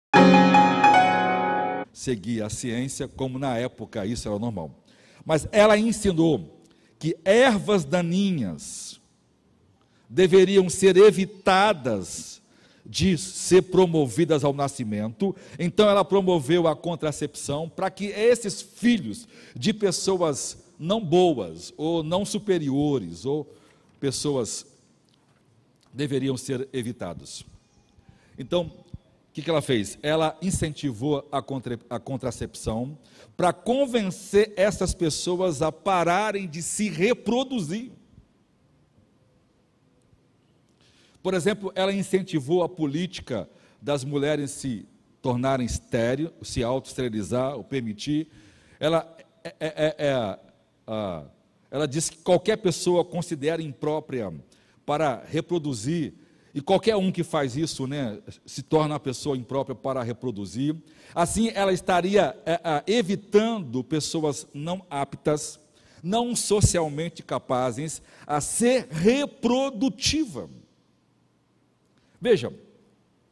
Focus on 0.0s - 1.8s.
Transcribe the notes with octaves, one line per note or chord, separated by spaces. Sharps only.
C#3 F#3 C4 G#5
G#5
G#5
G#5
F#5